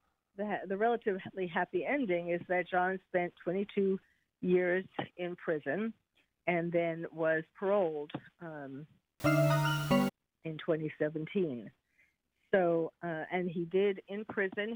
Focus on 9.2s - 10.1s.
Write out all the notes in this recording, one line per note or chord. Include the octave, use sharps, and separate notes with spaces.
D3 D4 D#4 E5 F6 C7
A#5 D#6 F#6
F6 F#7
G3 B3 C#5 C#6 B6 F7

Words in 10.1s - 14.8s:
in 2017. So, uh, and he did in prison.